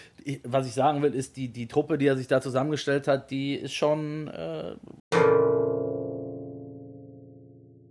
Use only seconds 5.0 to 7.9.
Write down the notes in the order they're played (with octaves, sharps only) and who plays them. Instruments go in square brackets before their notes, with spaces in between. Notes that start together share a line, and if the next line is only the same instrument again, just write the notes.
[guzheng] F2 A#2 C#3 E3 F3